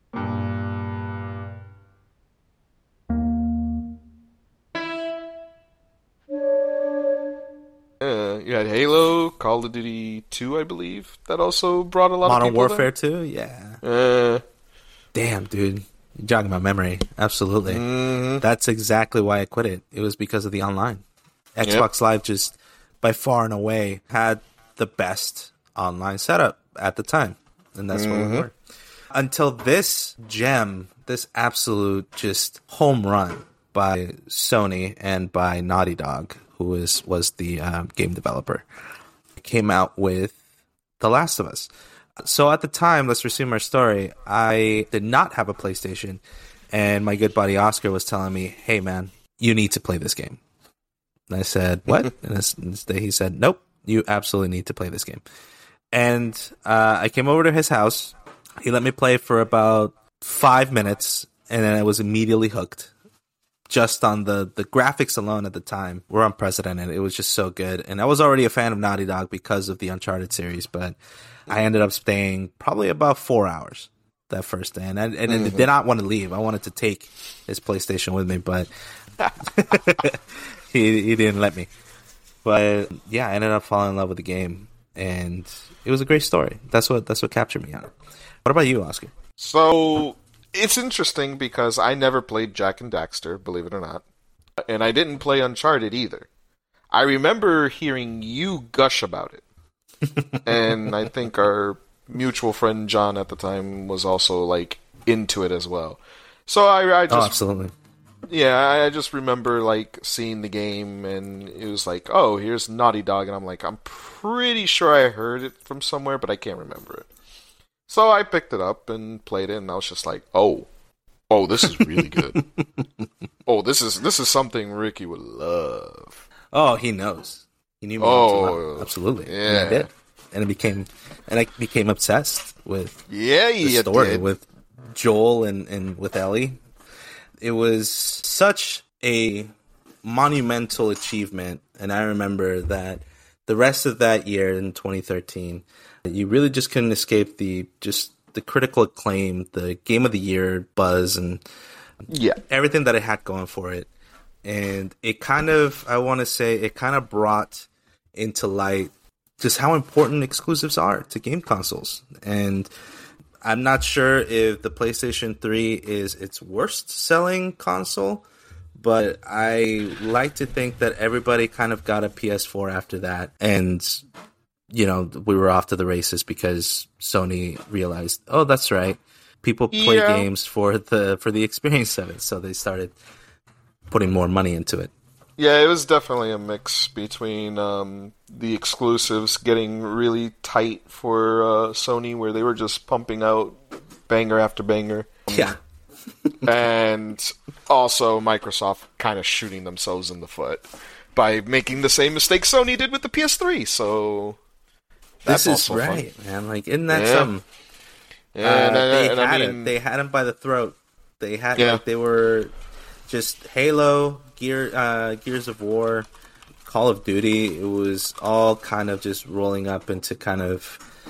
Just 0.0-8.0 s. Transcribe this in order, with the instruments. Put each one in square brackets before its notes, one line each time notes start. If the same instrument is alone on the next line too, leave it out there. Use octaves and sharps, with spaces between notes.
[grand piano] G2 A#2
[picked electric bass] D#2 A#3
[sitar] E4
[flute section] D4 C#5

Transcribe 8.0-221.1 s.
Yeah, you had Halo, Call of Duty 2, I believe. That also brought a lot Modern of people. Warfare 2? Yeah. Uh, Damn, dude. You're jogging my memory. Absolutely. mhm. That's exactly why I quit it. It was because of the online. Xbox Live just by far and away had the best online setup at the time. And that's what we were. Until this gem, this absolute just home run by Sony and by Naughty Dog, who is was the um, game developer, came out with The Last of Us. So at the time, let's resume our story. I did not have a PlayStation, and my good buddy Oscar was telling me, "Hey, man, you need to play this game." And I said, "What?" and this, this day he said, "Nope, you absolutely need to play this game." And uh, I came over to his house. He let me play for about five minutes, and then I was immediately hooked. Just on the the graphics alone at the time were unprecedented. It was just so good, and I was already a fan of Naughty Dog because of the Uncharted series. But I ended up staying probably about four hours that first day, and I, and I did not want to leave. I wanted to take his PlayStation with me, but he he didn't let me. But yeah, I ended up falling in love with the game, and it was a great story. That's what that's what captured me on it. What about you, Oscar? So it's interesting because I never played Jak and Daxter, believe it or not, and I didn't play Uncharted either. I remember hearing you gush about it, and I think our mutual friend John at the time was also like into it as well. So I, I Oh, just absolutely. yeah, I just remember like seeing the game, and it was like, oh, here's Naughty Dog, and I'm like, I'm pretty sure I heard it from somewhere, but I can't remember it. So I picked it up and played it, and I was just like, oh, oh, this is really good. oh, this is this is something Ricky would love. Oh, he knows. He knew me Oh, absolutely. And I yeah. did, and it became, and I became obsessed with Yeah, the story did. with Joel and, and with Ellie. It was such a monumental achievement, and I remember that the rest of that year in 2013, you really just couldn't escape the just the critical acclaim, the game of the year buzz, and yeah, everything that it had going for it. And it kind of, I want to say, it kind of brought into light just how important exclusives are to game consoles. And I'm not sure if the PlayStation 3 is its worst selling console, but I like to think that everybody kind of got a PS4 after that. And, you know, we were off to the races because Sony realized, oh, that's right. People play Yeah. games for the for the experience of it, so they started putting more money into it. Yeah, it was definitely a mix between um, the exclusives getting really tight for uh, Sony, where they were just pumping out banger after banger, Yeah. and also Microsoft kind of shooting themselves in the foot by making the same mistake Sony did with the PS3. So that's This is also fun. right, man. Like, isn't that Yeah. something? Yeah, Uh, and, I- they and had I mean, it. They had him by the throat. They had Yeah. like they were just Halo, Gear, uh, Gears of War, Call of Duty. It was all kind of just rolling up into kind of